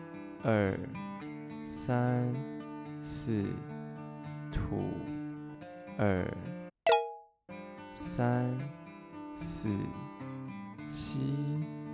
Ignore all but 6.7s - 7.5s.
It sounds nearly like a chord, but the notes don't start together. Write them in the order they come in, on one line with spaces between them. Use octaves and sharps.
E5 A#4 G#5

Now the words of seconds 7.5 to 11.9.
三四，吸